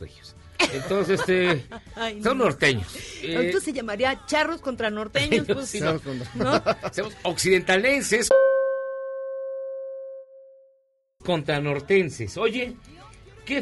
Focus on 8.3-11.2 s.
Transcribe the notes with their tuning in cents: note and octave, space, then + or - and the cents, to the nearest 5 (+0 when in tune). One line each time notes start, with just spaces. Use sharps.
C5 +40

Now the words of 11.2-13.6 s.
contra nortenses. Oye, ¿qué